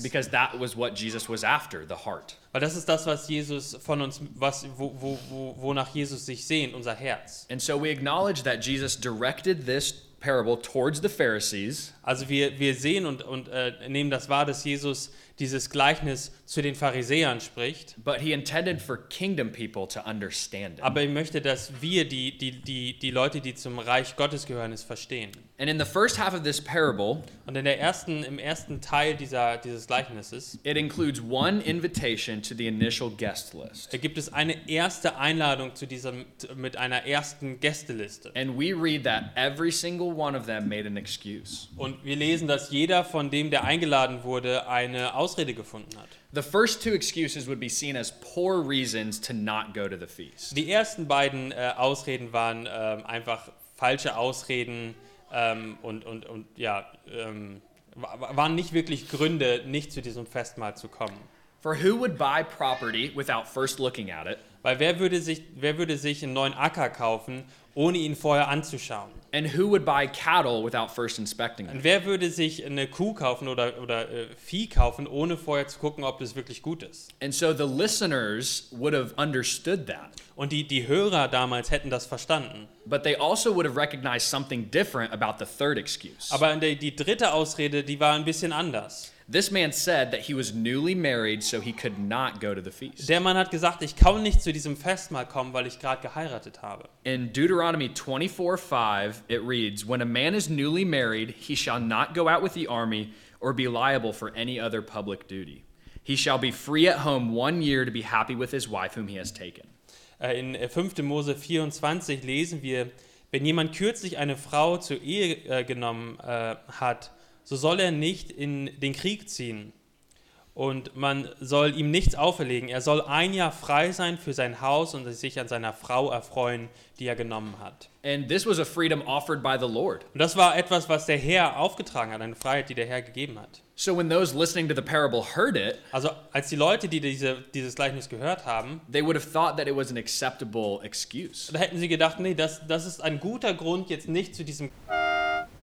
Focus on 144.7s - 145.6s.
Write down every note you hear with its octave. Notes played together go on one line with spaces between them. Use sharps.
D#4 G4 D#5 F5